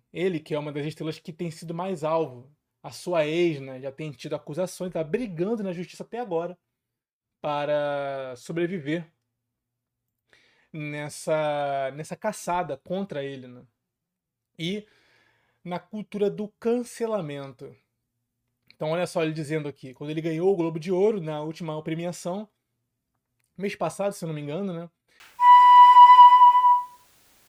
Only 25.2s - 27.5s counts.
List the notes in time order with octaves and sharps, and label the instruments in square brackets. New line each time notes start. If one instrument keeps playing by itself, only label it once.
[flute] B5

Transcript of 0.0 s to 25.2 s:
Ele, que é uma das estrelas que tem sido mais alvo, a sua ex, né, já tem tido acusações, está brigando na justiça até agora para sobreviver nessa, nessa caçada contra ele. Né? E na cultura do cancelamento. Então, olha só ele dizendo aqui: quando ele ganhou o Globo de Ouro na última premiação, mês passado, se não me engano, né?